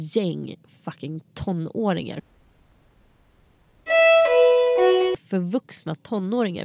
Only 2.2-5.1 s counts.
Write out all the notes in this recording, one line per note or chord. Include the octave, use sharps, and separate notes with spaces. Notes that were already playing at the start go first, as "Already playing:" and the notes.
E5
B4
F#4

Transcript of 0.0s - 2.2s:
gäng fucking tonåringar.